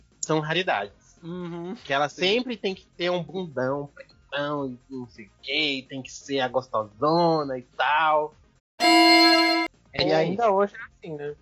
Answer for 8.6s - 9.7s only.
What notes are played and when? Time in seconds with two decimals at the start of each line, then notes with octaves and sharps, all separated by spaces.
8.81 E4 F5